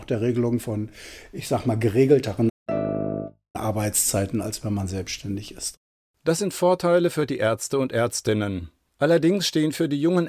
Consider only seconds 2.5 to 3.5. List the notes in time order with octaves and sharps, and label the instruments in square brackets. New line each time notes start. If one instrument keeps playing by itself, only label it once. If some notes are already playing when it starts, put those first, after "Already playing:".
[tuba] G#1 [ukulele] D4 E5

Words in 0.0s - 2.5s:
der Regelung von, ich sag mal, geregelter längeren